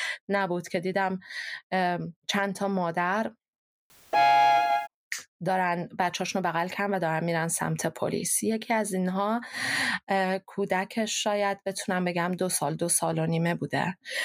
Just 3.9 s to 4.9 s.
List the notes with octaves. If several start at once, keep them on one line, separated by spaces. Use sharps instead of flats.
F5 G#5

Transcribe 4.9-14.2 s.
دارن بچهاشون رو بغل کردن و دارن میرن سمت پلیس. یکی از اینها کودکش شاید بتونم بگم دو سال دو سال و نیمه بوده.